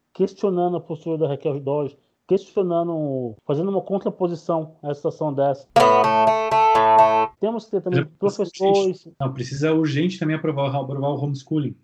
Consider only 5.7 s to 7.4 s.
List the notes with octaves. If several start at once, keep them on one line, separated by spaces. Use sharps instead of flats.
A#3
A2 B3
A3
A3
A3
A2
A3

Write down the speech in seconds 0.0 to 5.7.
questionando a postura da Raquel Dodge, questionando, fazendo uma contraposição a essa situação dessa.